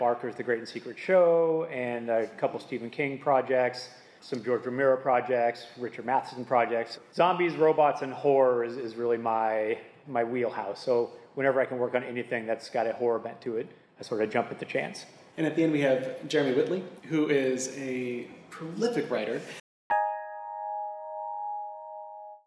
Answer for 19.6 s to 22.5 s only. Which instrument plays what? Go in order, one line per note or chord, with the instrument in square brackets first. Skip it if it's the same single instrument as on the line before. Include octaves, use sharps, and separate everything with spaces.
[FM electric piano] D#5 G#5 A#5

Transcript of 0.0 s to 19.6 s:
Barker's The Great and Secret Show and a couple Stephen King projects. Some George Romero projects, Richard Matheson projects. Zombies, robots, and horror is, is really my my wheelhouse. So whenever I can work on anything that's got a horror bent to it, I sort of jump at the chance. And at the end, we have Jeremy Whitley, who is a prolific writer.